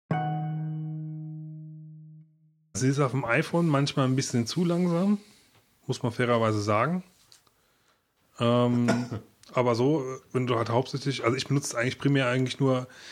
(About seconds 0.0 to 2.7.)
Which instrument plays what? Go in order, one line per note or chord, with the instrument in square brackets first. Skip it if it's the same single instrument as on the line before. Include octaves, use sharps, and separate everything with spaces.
[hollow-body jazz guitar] D#3 F#5